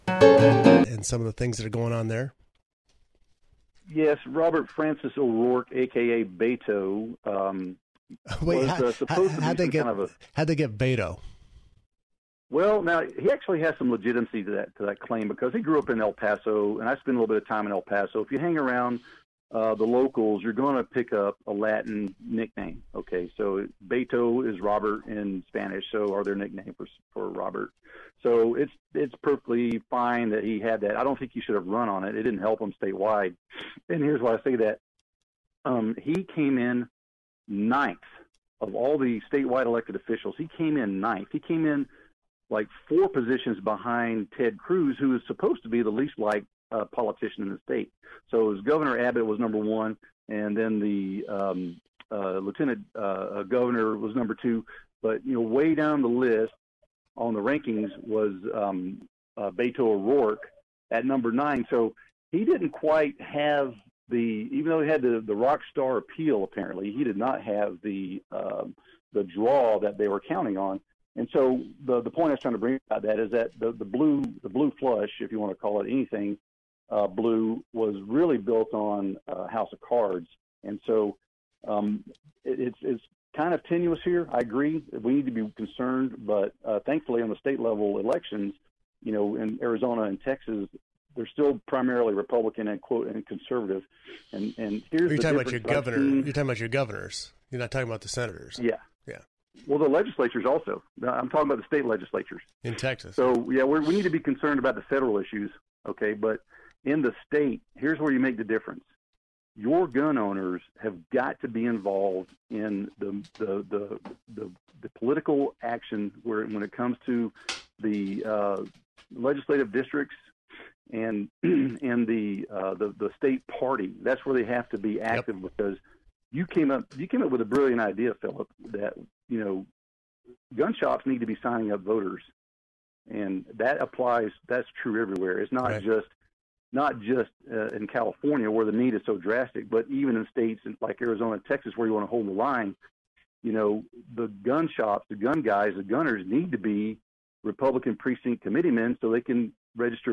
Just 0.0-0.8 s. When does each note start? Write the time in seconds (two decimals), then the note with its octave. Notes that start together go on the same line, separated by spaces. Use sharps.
0.07 F#3
0.21 C#4 G#4 A4 C5 C#5
0.38 A#2 D3 C#4
0.52 G4
0.64 D3 F3 C4 C#4 D#4 A#4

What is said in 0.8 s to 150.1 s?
and some of the things that are going on there. Yes, Robert Francis O'Rourke, aka Beto. Um, Wait, was, how, uh, supposed how, to they get kind of a, how'd they get Beto? Well, now he actually has some legitimacy to that to that claim because he grew up in El Paso, and I spent a little bit of time in El Paso. If you hang around uh, the locals, you're going to pick up a Latin nickname. Okay, so Beto is Robert in Spanish, so are their nickname for for Robert. So it's it's perfectly fine that he had that. I don't think he should have run on it. It didn't help him statewide. And here's why I say that: um, he came in ninth of all the statewide elected officials. He came in ninth. He came in like four positions behind Ted Cruz, who is supposed to be the least liked uh, politician in the state. So it was Governor Abbott was number one, and then the um, uh, Lieutenant uh, Governor was number two. But you know, way down the list on the rankings was um, uh, Beto O'Rourke at number nine. So he didn't quite have the, even though he had the, the rock star appeal. Apparently, he did not have the um, the draw that they were counting on. And so the the point I was trying to bring about that is that the the blue the blue flush, if you want to call it anything, uh, blue was really built on uh, House of Cards, and so um, it, it's it's kind of tenuous here. I agree. We need to be concerned, but uh, thankfully on the state level elections, you know, in Arizona and Texas, they're still primarily Republican and quote and conservative. And and here's you're the talking about your governor. Seen- You're talking about your governors. You're not talking about the senators. Yeah. Yeah. Well, the legislatures also. I'm talking about the state legislatures. In Texas. So yeah, we're, we need to be concerned about the federal issues, okay? But in the state, here's where you make the difference. Your gun owners have got to be involved in the the the, the, the political action where when it comes to the uh, legislative districts and and the, uh, the the state party. That's where they have to be active because you came up you came up with a brilliant idea, Philip, that you know gun shops need to be signing up voters, and that applies. That's true everywhere. It's not Right. just not just uh, in California where the need is so drastic, but even in states like Arizona and Texas where you want to hold the line. You know, the gun shops, the gun guys, the gunners need to be Republican precinct committeemen so they can register